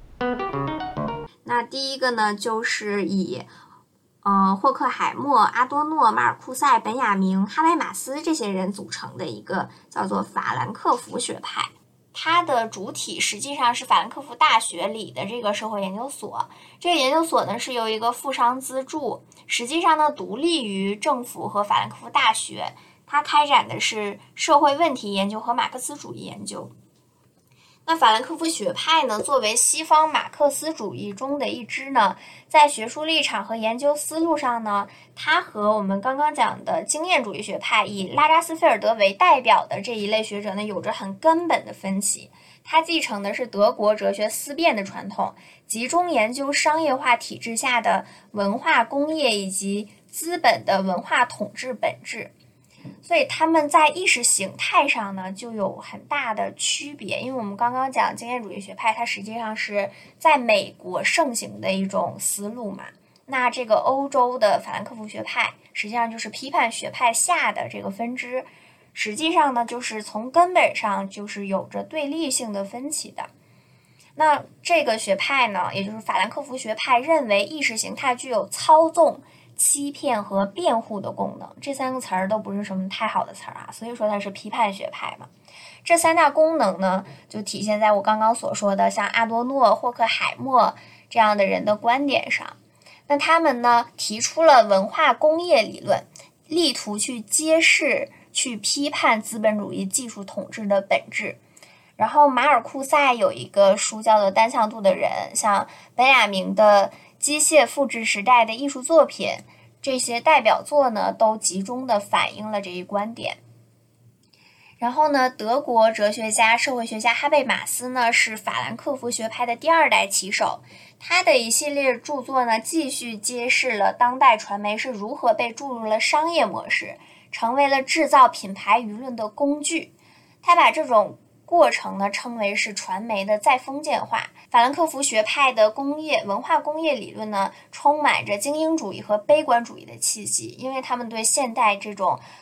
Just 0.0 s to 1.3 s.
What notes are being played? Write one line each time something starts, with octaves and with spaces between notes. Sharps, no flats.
B3
G4
C#3
D#4
F#5
D2
A#4